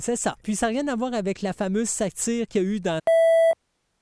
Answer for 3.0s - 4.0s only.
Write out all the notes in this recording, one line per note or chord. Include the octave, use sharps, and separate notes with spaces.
E5